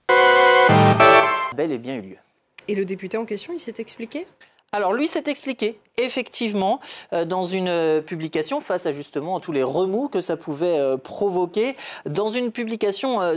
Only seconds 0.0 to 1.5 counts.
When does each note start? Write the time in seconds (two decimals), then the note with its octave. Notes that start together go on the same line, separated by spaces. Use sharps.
0.09 F#4 B4 C5
0.69 A2 D#3 G3
1.00 E4 G4 A4 C#5 D5 E5
1.23 C6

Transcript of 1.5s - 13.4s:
bel et bien eu lieu. Et le député en question, il s'est expliqué? Alors lui s'est expliqué, effectivement, euh, dans une euh, publication, face à justement tous les remous que ça pouvait provoquer, dans une publication